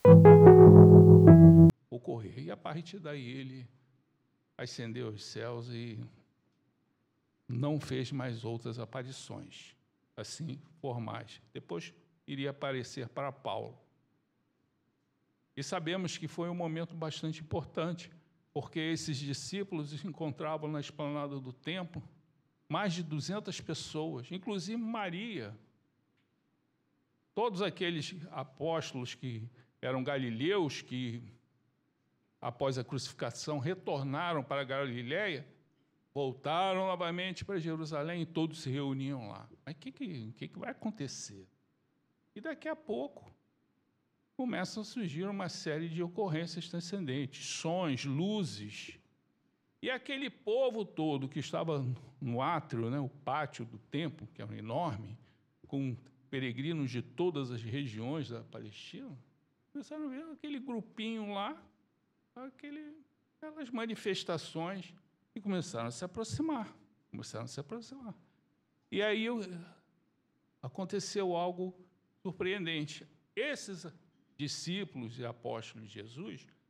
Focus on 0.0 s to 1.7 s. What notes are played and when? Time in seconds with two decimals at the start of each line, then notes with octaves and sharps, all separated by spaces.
0.05 G#2 E3 B4
0.25 G#4
0.46 F#4
0.66 G#2 E3
1.27 F#2 E3 E4